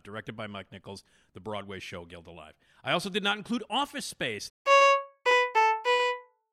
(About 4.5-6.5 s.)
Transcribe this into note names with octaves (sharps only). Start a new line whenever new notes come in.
C#5
B4
A4
B4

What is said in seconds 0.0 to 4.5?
Directed by Mike Nichols, the Broadway show Gilda Live. I also did not include Office Space.